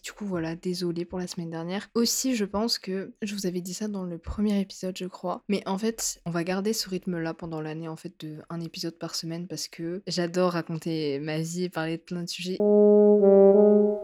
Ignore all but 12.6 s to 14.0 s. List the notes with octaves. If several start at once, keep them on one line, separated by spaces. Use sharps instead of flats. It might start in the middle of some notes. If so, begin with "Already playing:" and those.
Already playing: G#3
G3
G#3